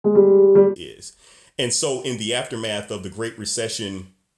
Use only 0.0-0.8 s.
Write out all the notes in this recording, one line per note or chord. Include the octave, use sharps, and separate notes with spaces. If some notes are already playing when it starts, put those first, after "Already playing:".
G#3
G3
G3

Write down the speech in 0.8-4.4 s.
is. And so, in the aftermath of the Great Recession